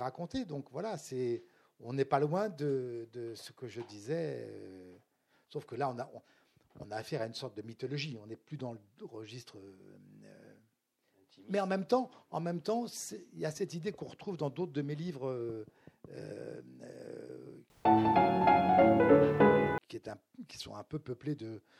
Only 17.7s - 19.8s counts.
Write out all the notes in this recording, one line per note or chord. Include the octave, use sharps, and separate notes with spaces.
A2 F#5 A5
A5
F#3 F5 G#5
A5
F#3 F5 G#5
F#5
A2 C#5 F5
B4
D3 A4 C#5
G#3 G#4 B4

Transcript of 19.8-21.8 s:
qui, sont un peu peuplés de,